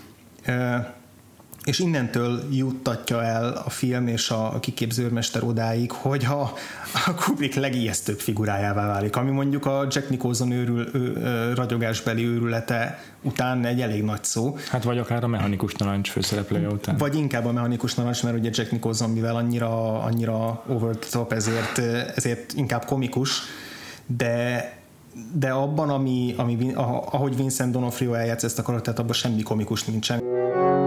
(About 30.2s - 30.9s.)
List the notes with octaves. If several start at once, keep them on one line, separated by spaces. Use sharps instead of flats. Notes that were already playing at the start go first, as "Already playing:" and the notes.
Already playing: B2
G4
C#3 F#3 F#4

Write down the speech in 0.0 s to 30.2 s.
E, és innentől juttatja el a film és a kiképzőrmester odáig, hogy a, a Kubrick legijesztőbb figurájává válik, ami mondjuk a Jack Nicholson őrül, ő, ő, ragyogásbeli őrülete után egy elég nagy szó. Hát vagy akár a mechanikus narancs főszereplője után. Vagy inkább a mechanikus narancs, mert ugye Jack Nicholson, mivel annyira, annyira over the top, ezért, ezért inkább komikus, de de abban, ami, ami, ahogy Vincent Donofrio eljátsz ezt a karaktert, abban semmi komikus nincsen,